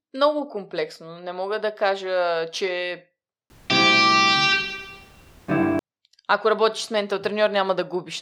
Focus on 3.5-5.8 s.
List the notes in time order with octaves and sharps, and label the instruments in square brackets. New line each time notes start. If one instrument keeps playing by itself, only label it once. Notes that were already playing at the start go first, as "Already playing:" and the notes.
[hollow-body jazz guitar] D2 C3 G3 E4 C5 [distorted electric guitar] G4
[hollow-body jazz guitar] G2 D3 G3 E4